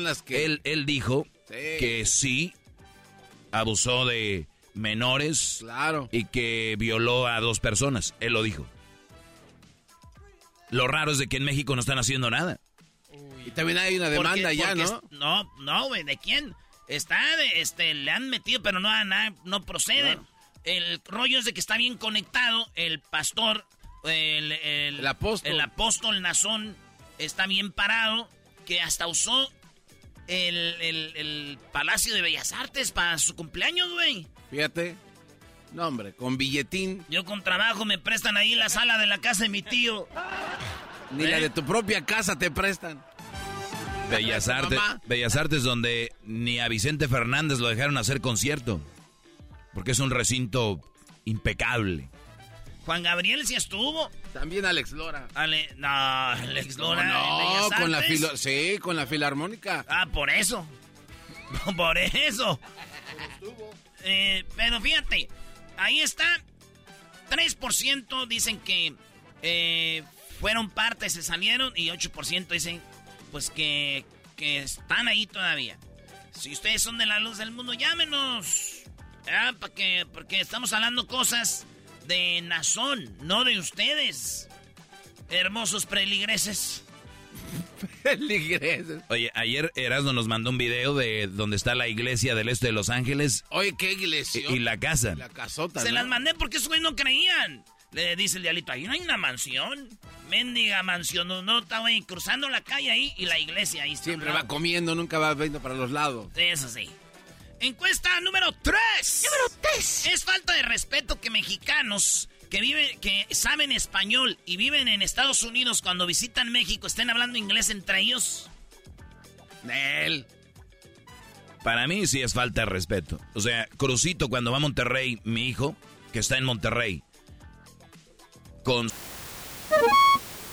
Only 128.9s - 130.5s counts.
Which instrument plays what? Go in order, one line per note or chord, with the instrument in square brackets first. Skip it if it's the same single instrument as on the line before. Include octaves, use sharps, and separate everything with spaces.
[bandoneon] D#5
D5
A#4
G#5
C#6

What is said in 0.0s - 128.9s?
las que... Él, él dijo Sí. que sí abusó de menores Claro. y que violó a dos personas. Él lo dijo. Lo raro es de que en México no están haciendo nada. Y también hay una demanda Porque- ya, porque ¿no? es- no, no, güey, ¿de quién? Está, de, este, le han metido, pero no, nada, no procede. No. El rollo es de que está bien conectado el pastor, el, el, El apóstol. el apóstol Nazón está bien parado, que hasta usó el, el- el Palacio de Bellas Artes para su cumpleaños, güey. Fíjate. No, hombre, con billetín. Yo con trabajo me prestan ahí la sala de la casa de mi tío. Ni ¿Eh? la de tu propia casa te prestan. Bellas. Artes, Bellas Artes donde ni a Vicente Fernández lo dejaron hacer concierto. Porque es un recinto impecable. Juan Gabriel sí estuvo. También Alex Lora. Ale, no, Alex ¿Cómo Lora. no, Bellas con la filo sí, con la filarmónica. Ah, por eso. por eso. Eh, pero fíjate, ahí está. 3% dicen que eh, fueron parte, se salieron. Y 8% dicen pues que, que están ahí todavía. Si ustedes son de la luz del mundo, llámenos. Ah, para que, porque estamos hablando cosas de Nazón, no de ustedes. Hermosos preligreses. Feligreses. Oye, ayer Erasmo nos mandó un video de donde está la iglesia del este de Los Ángeles Oye, qué iglesia. y, y la casa. La casota, Se ¿no? las mandé porque esos güeyes no creían. Le dice el dialito, ahí no hay una mansión. Mendiga mansión, no, no, está güey, cruzando la calle ahí y la iglesia ahí. está Siempre va comiendo, nunca va viendo para los lados. Eso sí. Encuesta número 3. Número 3. Es falta de respeto que mexicanos que viven, que saben español y viven en Estados Unidos cuando visitan México estén hablando inglés entre ellos. Nel. Para mí sí es falta de respeto. O sea, Crucito cuando va a Monterrey, mi hijo, que está en Monterrey, con